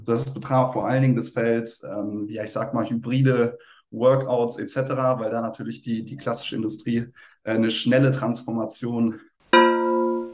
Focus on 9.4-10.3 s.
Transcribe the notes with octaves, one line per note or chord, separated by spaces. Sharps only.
A#3 F4 C5 B5 F6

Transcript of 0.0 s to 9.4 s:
Das betraf vor allen Dingen das Feld, ähm, ja, ich sag mal, hybride Workouts etc., weil da natürlich die, die klassische Industrie äh, eine schnelle Transformation